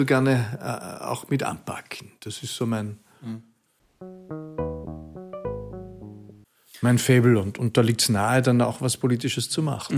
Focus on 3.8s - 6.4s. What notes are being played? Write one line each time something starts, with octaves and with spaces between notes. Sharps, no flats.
F#3
D#3
D#2 B4
D#2
F#3
D5
G#1 B4
F#3
G#2